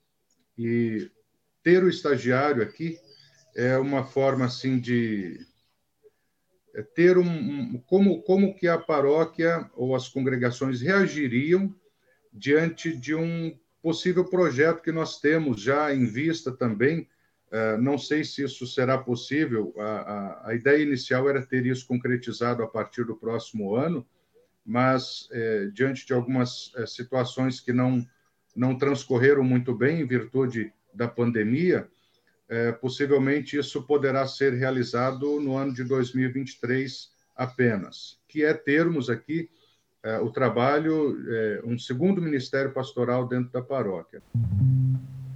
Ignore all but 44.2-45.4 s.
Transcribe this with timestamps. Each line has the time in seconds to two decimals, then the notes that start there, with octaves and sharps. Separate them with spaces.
44.35 A#2
44.43 F2
44.52 G2
44.61 C3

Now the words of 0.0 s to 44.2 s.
E ter o estagiário aqui é uma forma assim de é ter um, um, como como que a paróquia ou as congregações reagiriam diante de um possível projeto que nós temos já em vista também. Uh, não sei se isso será possível. A, a, a, ideia inicial era ter isso concretizado a partir do próximo ano, mas eh, diante de algumas eh, situações que não não transcorreram muito bem em virtude da pandemia, é, possivelmente isso poderá ser realizado no ano de 2023 apenas, que é termos aqui é, o trabalho, é, um segundo ministério pastoral dentro da paróquia.